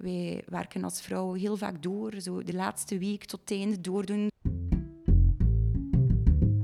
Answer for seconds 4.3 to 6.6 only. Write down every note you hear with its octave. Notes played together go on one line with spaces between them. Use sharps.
F2
E4
F1
A1
C#4
C3
A1
D2
G#2